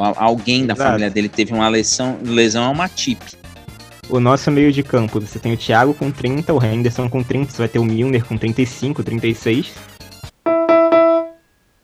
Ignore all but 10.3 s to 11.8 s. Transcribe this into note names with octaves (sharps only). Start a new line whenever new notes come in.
E4
E4
E4